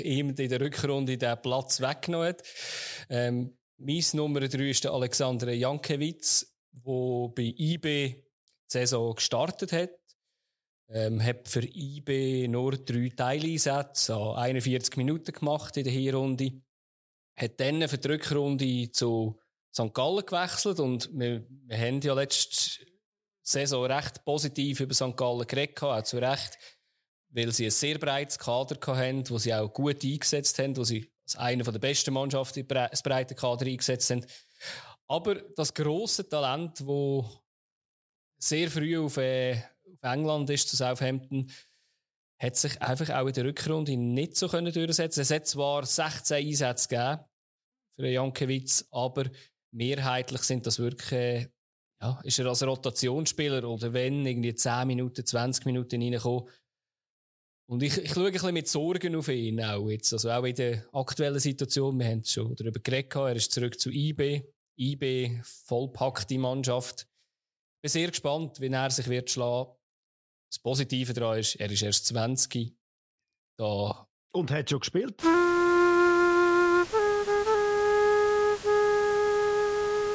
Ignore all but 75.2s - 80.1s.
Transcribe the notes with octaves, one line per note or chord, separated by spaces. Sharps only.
E4
F4
A4
G#4
G#4
A4
G#4
G#4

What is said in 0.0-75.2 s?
ihm in der Rückrunde den Platz weggenommen hat. Ähm, mein Nummer drei ist der Alexander Jankiewicz, der bei IB die Saison gestartet hat. Ähm, hat für IB nur drei Teileinsätze an 41 Minuten gemacht in der Hinrunde hat dann für die Rückrunde zu St. Gallen gewechselt und wir, wir haben ja letzte Saison recht positiv über St. Gallen geredet, auch zu Recht, weil sie ein sehr breites Kader hatten, wo sie auch gut eingesetzt haben, wo sie als eine der besten Mannschaften das breite Kader eingesetzt haben. Aber das grosse Talent, wo sehr früh auf, äh, England ist, zu Southampton, hat sich einfach auch in der Rückrunde nicht so können durchsetzen. Es hat zwar 16 Einsätze gegeben für Jankiewicz, aber mehrheitlich sind das wirklich, äh, ja, ist er als Rotationsspieler oder wenn irgendwie 10 Minuten, 20 Minuten reinkommen. Und ich, ich schaue ein bisschen mit Sorgen auf ihn auch jetzt. Also auch in der aktuellen Situation, wir haben schon darüber geredet, er ist zurück zu IB. IB, vollpackte Mannschaft. Ich bin sehr gespannt, wie er sich wird schlagen. Das Positive daran ist, er ist erst 20. Da und hat schon gespielt